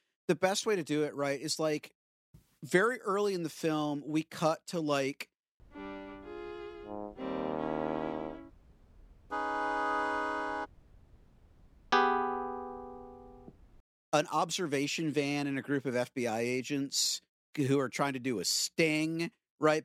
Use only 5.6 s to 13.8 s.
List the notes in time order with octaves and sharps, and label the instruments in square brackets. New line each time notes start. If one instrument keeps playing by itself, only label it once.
[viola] G3 D4
F4 G#4
[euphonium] G#2
[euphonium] D#2 [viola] G3 C4
[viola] C#4 E4
[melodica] C#4 D#4 G#4 B4
[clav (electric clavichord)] B3 G4 G#4 B4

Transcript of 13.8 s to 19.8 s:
an observation van and a group of FBI agents who are trying to do a sting, right?